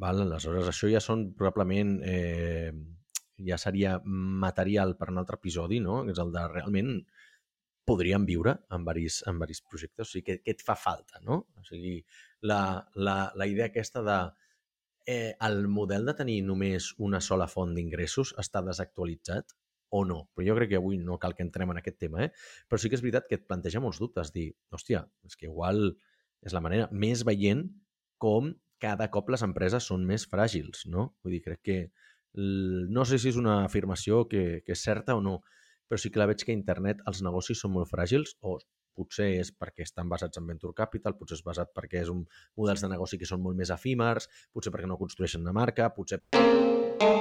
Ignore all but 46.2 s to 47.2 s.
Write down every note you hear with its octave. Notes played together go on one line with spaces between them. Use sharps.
C#3 A#3 C4
G#3 A3